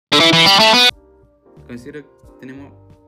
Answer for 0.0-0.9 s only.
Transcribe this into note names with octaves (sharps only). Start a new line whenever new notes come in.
D3
E3
E3
G3
A3
B3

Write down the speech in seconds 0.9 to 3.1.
considero, tenemos,